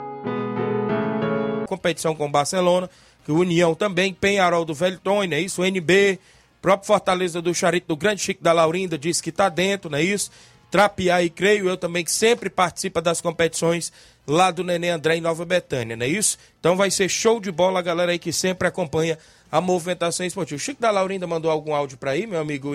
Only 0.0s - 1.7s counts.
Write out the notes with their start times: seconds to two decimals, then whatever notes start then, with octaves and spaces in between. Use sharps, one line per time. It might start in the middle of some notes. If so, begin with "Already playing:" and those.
Already playing: C#3 B3 G#4
0.24 B2 G#3 B3
0.56 B2 G#3 B3 A4
0.89 C#3 E3 A3
1.21 C#3 E3 A3 C#5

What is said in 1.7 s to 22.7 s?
competição com o Barcelona. Que o União também, Penharol do Velton, não é isso? O NB próprio Fortaleza do Charito do Grande Chico da Laurinda disse que está dentro, não é isso? Trapiá e creio eu também que sempre participa das competições lá do Nenê André em Nova Betânia, não é isso? Então vai ser show de bola a galera aí que sempre acompanha a movimentação esportiva. Chico da Laurinda mandou algum áudio para aí, meu amigo